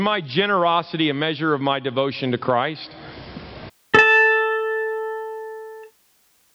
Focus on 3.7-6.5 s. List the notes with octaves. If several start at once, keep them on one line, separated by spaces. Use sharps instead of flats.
A4 A5